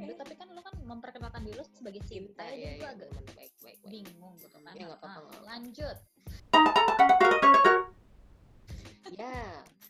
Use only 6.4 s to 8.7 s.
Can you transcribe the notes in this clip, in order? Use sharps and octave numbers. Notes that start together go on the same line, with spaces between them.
D#4 A#5
A5
A4 A#5
A5
C#4 F#5
F#5
F#4 A#4 F5
D#5
C#4 C#5
C#5
F#4 A#4 C#5